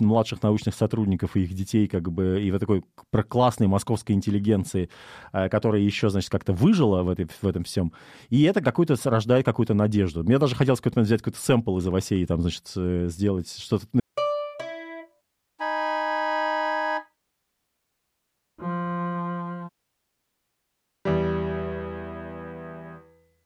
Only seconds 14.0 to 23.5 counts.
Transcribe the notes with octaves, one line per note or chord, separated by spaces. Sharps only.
D5
E4
D#4 G#5 B5
F3
E2 G3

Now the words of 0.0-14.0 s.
младших научных сотрудников и их детей, как бы, и вот такой про классной московской интеллигенции, э, которая еще, значит, как-то выжила в, этой, в этом всем. И это какой-то рождает какую-то надежду. Мне даже хотелось какой-то взять какой-то сэмпл из Авасеи, там, значит, э, сделать что-то, но